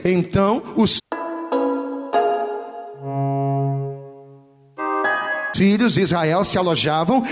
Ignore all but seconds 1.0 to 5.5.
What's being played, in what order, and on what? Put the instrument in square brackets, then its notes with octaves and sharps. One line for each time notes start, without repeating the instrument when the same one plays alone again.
[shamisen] E4
C#4 B4
A#3 G#4 F5
[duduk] C#3
[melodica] D#4 G4 C5
[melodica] D#5 B5 [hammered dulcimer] G#5
[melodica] C#5